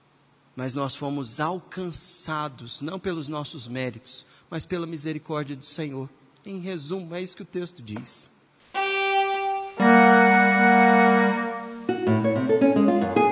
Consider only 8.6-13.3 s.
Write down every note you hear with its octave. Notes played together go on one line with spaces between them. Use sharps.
G4
G3 A#3 F#5 A#6
A#3
F#4
A2
C#5
C3
A4
C#4
G#3
F4
F#2
G#4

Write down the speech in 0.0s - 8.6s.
mas nós fomos alcançados, não pelos nossos méritos, mas pela misericórdia do Senhor. Em resumo, é isso que o texto diz.